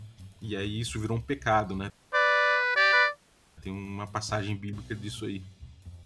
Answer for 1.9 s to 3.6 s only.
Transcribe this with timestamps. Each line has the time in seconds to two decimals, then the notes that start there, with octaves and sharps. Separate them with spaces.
2.14 B4 D5
2.76 G4 D5
2.93 B4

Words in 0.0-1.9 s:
E aí isso virou um pecado, né?